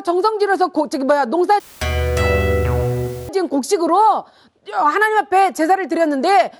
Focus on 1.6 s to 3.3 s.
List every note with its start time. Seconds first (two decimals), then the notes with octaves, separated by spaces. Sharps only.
1.81 D#2 B2
2.17 G2 E5
2.65 B2